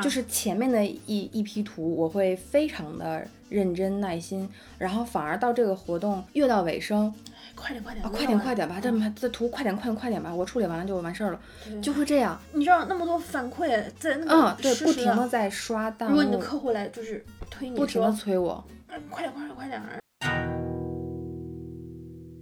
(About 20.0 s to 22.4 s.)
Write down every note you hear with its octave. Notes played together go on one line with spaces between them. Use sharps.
E2 B2 D#3 F#5 G5 A#5